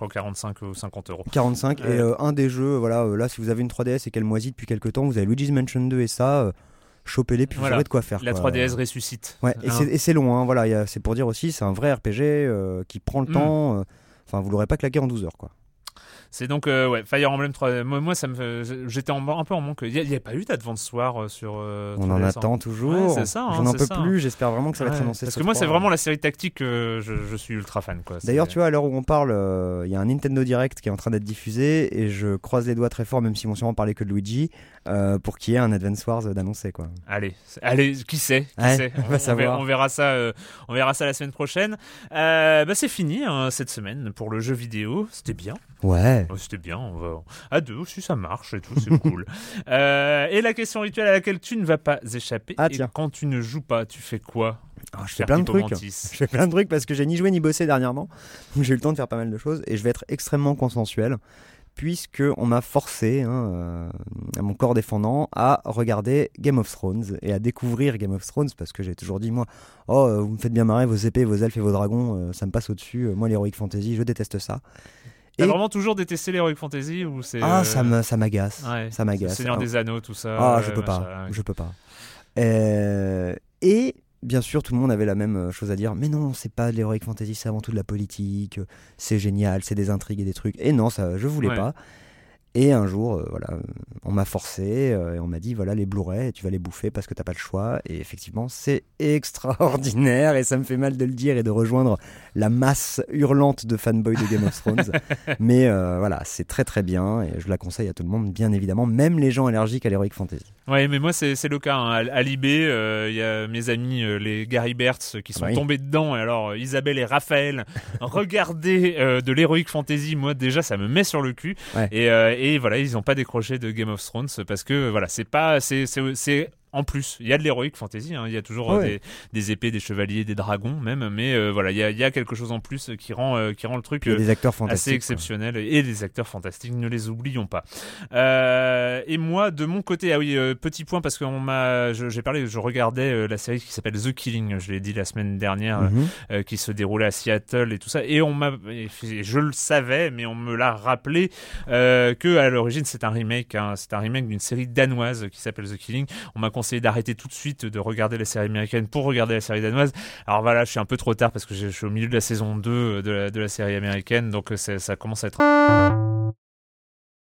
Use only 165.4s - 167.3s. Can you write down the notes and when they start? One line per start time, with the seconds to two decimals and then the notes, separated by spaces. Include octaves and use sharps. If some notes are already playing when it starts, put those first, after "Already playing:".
Already playing: D4
165.68 A2
165.79 G2
165.90 A2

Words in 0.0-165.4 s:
crois 45 ou 50 euros. 45 Ouais. et euh, un des jeux, voilà, euh, là si vous avez une 3DS et qu'elle moisit depuis quelques temps, vous avez Luigi's Mansion 2 et ça, euh, chopez-les puis Voilà. vous aurez de quoi faire. La quoi. 3DS ressuscite. Ouais, et Hein. c'est- long, hein, voilà, c'est pour dire aussi, c'est un vrai RPG euh, qui prend le Mm. temps. euh, Enfin, vous l'aurez pas claqué en 12 heures, quoi. C'est donc euh, ouais, Fire Emblem 3 Moi, moi ça me j'étais un peu en manque. Il n'y a, pas eu d'Advance War euh, sur. euh, On en 3DS, attend toujours. Ouais, c'est ça, hein, J'en peux ça. plus. J'espère vraiment que ça va Ouais, être annoncé. Parce ce que moi, c'est 3. vraiment la série tactique que je, je suis ultra fan. D'ailleurs, tu vois, à l'heure où on parle, euh, il y a un Nintendo Direct qui est en train d'être diffusé et je croise les doigts très fort, même s'ils vont sûrement parler que de Luigi, pour qu'il y ait un Advance Wars d'annoncer, quoi. Allez, allez, qui sait, qui sait on va savoir. on verra ça, on verra ça la semaine prochaine. Bah, c'est fini hein, cette semaine pour le jeu vidéo. C'était bien. Ouais. Oh, C'était bien, on va... à deux aussi ça marche et tout, c'est cool. Euh, et la question rituelle à laquelle tu ne vas pas échapper, Ah, et tiens. quand tu ne joues pas, tu fais quoi Ah, je fais plein de trucs. Je fais plein de trucs parce que j'ai ni joué ni bossé dernièrement. Donc j'ai eu le temps de faire pas mal de choses et je vais être extrêmement consensuel puisque on m'a forcé, hein, euh, à mon corps défendant, à regarder Game of Thrones et à découvrir Game of Thrones parce que j'ai toujours dit moi, oh euh, vous me faites bien marrer vos épées, vos elfes et vos dragons, euh, ça me passe au-dessus. Moi l'heroic fantasy, je déteste ça. T'as Et- vraiment toujours détesté l'Heroic Fantasy ou c'est Ah ça me ça m'agace, ouais, ça m'agace. Seigneur Ah, des Anneaux, tout ça. Ah, je peux pas, je peux pas. Euh, et bien sûr, tout le monde avait la même euh, chose à dire. Mais non, c'est pas de l'heroic fantasy, c'est avant tout de la politique. C'est génial, c'est des intrigues et des trucs. Et non, ça, je voulais Ouais. pas. Et un jour, euh, voilà, on m'a forcé euh, et on m'a dit voilà les Blu-ray, tu vas les bouffer parce que t'as pas le choix. Et effectivement, c'est extraordinaire et ça me fait mal de le dire et de rejoindre la masse hurlante de fanboys de Game of Thrones. Mais euh, voilà, c'est très très bien et je la conseille à tout le monde, bien évidemment, même les gens allergiques à l'heroic fantasy. Ouais, mais moi c'est le cas. hein. À, euh, il y a mes amis euh, les Gary Bertz qui sont Oui. tombés dedans. Et alors euh, Isabelle et Raphaël, regardez euh, de l'Heroic Fantasy. Moi déjà, ça me met sur le cul. Ouais. Et, euh, et voilà, ils n'ont pas décroché de Game of Thrones parce que voilà, c'est pas, c'est en plus, il y a de l'heroic fantasy, hein. il y a toujours euh, Ouais. des, des épées, des chevaliers, des dragons même, mais euh, voilà, il y a, il y a quelque chose en plus qui rend, euh, qui rend le truc des acteurs assez quoi. exceptionnel et des acteurs fantastiques, ne les oublions pas. Euh, et moi, de mon côté, ah oui, petit point parce que m'a, j'ai parlé, je regardais la série qui s'appelle The Killing, je l'ai dit la semaine dernière, Mhm. qui se déroulait à Seattle et tout ça, et on m'a, et je le savais, mais on me l'a rappelé que à l'origine c'est un remake, hein, c'est un remake d'une série danoise qui s'appelle The Killing. On m'a d'arrêter tout de suite de regarder la série américaine pour regarder la série danoise. Alors voilà, je suis un peu trop tard parce que je suis au milieu de la saison 2 de la, de la série américaine, donc euh, ça commence à être